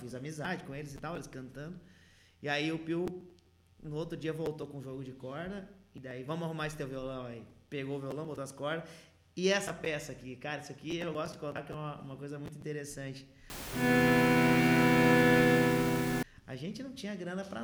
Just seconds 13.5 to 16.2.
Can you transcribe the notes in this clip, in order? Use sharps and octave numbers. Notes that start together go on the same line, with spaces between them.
C3 E3 B3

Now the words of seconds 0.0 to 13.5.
fiz amizade com eles e tal, eles cantando. E aí o Pio, no outro dia, voltou com o jogo de corda, e daí, vamos arrumar esse teu violão aí. Pegou o violão, botou as cordas. E essa peça aqui, cara, isso aqui eu gosto de contar que é uma, uma coisa muito interessante.